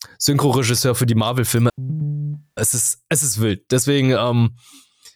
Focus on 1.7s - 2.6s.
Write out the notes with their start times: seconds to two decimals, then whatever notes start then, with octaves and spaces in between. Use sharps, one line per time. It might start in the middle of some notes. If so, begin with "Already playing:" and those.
1.78 C3
1.89 D#3
2.01 D3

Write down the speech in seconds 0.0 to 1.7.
Synchroregisseur für die Marvel-Filme.